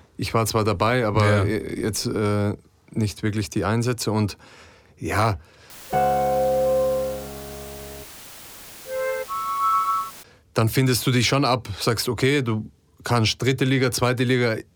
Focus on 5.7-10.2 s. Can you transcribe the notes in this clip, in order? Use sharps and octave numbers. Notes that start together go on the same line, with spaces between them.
C#2 C5 F#5 E7
A4 C5
C#6 E6